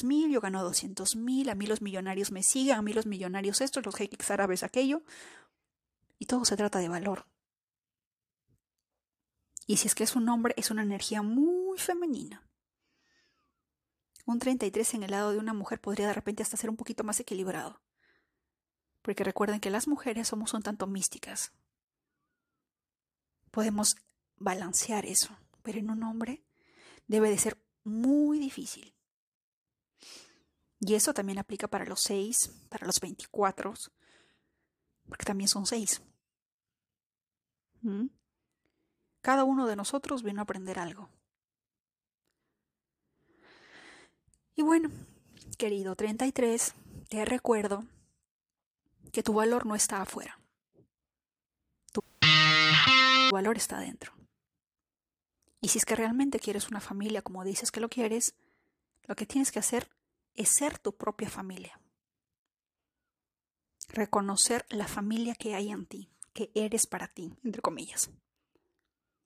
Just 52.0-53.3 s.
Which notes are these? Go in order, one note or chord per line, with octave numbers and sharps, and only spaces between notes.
D#3
C4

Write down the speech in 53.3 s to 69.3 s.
valor está adentro. Y si es que realmente quieres una familia como dices que lo quieres, lo que tienes que hacer es ser tu propia familia. Reconocer la familia que hay en ti, que eres para ti, entre comillas.